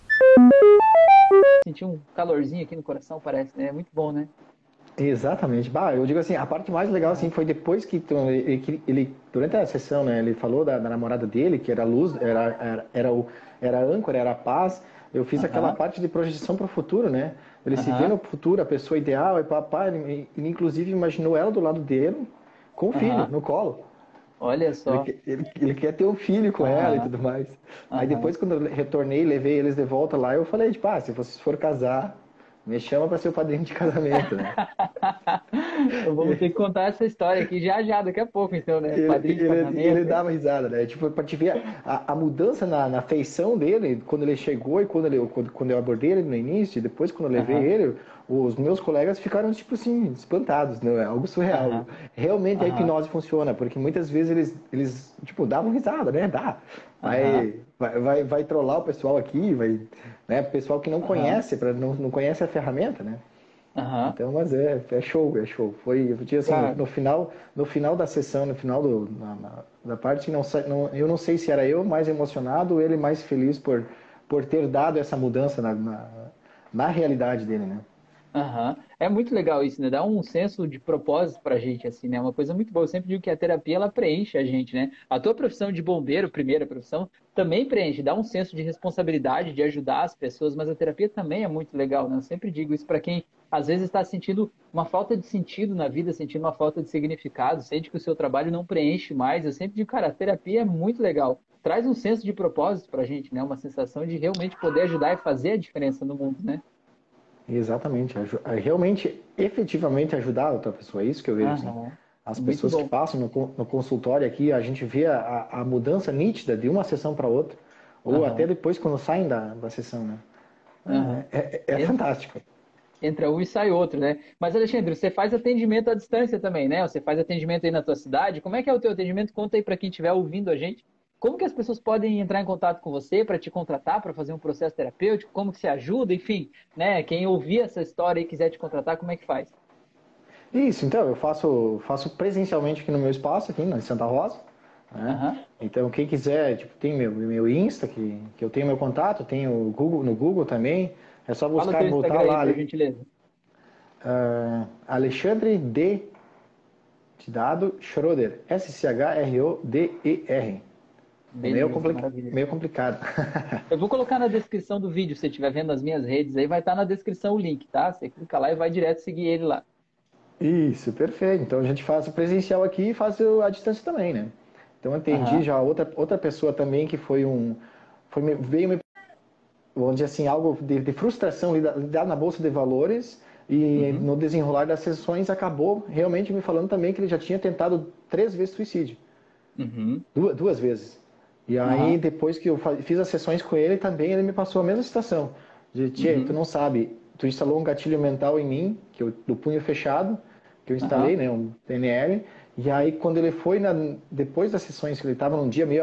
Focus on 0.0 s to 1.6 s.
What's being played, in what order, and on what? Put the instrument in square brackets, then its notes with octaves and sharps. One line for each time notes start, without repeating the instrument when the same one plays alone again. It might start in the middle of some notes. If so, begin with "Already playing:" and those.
[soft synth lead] A6
C5
B3
C#5
G#4
A5
E5
G5
G4
C#5